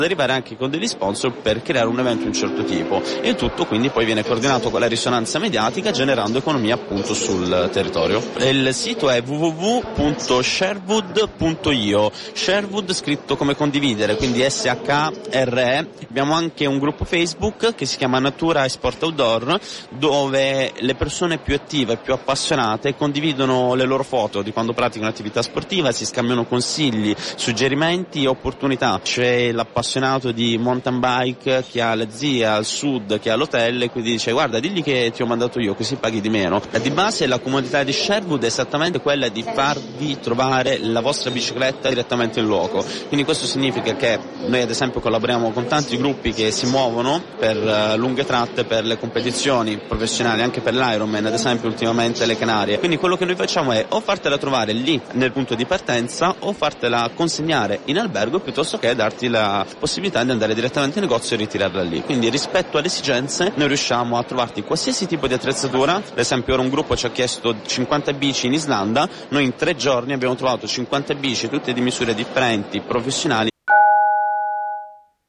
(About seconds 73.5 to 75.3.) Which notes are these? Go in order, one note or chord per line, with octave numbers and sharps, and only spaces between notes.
D#5 G#5 F#6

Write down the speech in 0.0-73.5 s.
ad arrivare anche con degli sponsor per creare un evento di un certo tipo. E tutto quindi poi viene coordinato con la risonanza mediatica generando economia appunto sul territorio. Il sito è www.sherwood.io Sherwood scritto come condividere quindi S-H-R-E abbiamo anche un gruppo Facebook che si chiama Natura e Sport Outdoor dove le persone più attive, più appassionate condividono le loro foto di quando praticano attività sportiva, si scambiano consigli, suggerimenti e opportunità. C'è l'appassionato di mountain bike che ha la zia al sud che ha l'hotel e quindi dice guarda digli che ti ho mandato io così paghi di meno. Di base la comodità di Sherwood è esattamente quella di farvi trovare la vostra bicicletta direttamente in luogo. Quindi questo significa che noi ad esempio collaboriamo con tanti gruppi che si muovono per uh, lunghe tratte, per le competizioni professionali, anche per l'Ironman, ad esempio ultimamente le Canarie. Quindi quello che noi facciamo è o fartela trovare lì nel punto di partenza o fartela consegnare in albergo piuttosto che darti la possibilità di andare direttamente in negozio e ritirarla lì. Quindi rispetto alle esigenze noi riusciamo a trovarti qualsiasi tipo di attrezzatura, ad esempio ora un gruppo ci ha chiesto 50 bici in Islanda, noi in tre giorni abbiamo trovato 50 bici tutte di misure differenti, professionali